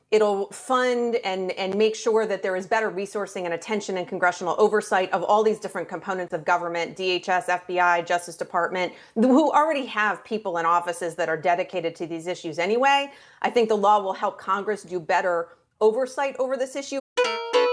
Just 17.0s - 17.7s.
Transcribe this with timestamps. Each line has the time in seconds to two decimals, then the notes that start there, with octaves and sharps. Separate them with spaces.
17.17 B4
17.24 A3 A#4
17.53 C#4 F4 A4 B4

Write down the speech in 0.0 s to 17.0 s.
It'll fund and, and make sure that there is better resourcing and attention and congressional oversight of all these different components of government, DHS, FBI, Justice Department, who already have people in offices that are dedicated to these issues anyway. I think the law will help Congress do better oversight over this issue.